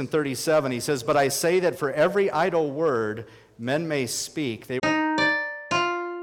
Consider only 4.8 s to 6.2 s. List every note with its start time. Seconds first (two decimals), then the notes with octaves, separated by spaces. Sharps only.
4.83 D#4
5.18 D5
5.71 F4